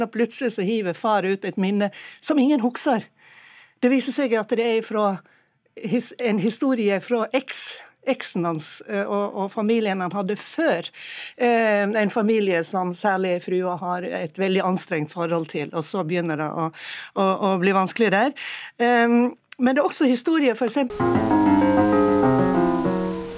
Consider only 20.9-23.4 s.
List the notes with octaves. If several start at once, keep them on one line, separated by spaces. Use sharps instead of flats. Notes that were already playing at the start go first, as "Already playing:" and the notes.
Already playing: G#4
A#2 C4
A2
G#2 D#4
G2
G2 C5
G#2
G2 G#4
G2
C3 C4
F#3
F3 E4
F#3 A#4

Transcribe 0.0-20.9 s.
og plutselig så hiver far ut et minne som ingen husker. Det viser seg at det er fra en historie fra eks eksen hans eh, og, familien han hadde før. Eh, en familie som særlig frua har et veldig anstrengt forhold til, og så begynner det å, å, å bli vanskelig der. Eh, men det er også historier f.eks.